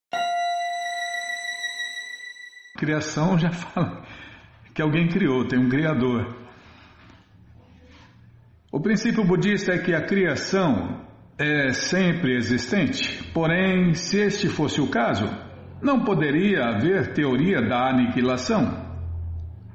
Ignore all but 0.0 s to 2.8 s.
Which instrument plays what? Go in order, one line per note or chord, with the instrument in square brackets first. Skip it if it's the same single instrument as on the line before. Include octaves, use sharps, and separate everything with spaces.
[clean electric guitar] F5 [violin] B6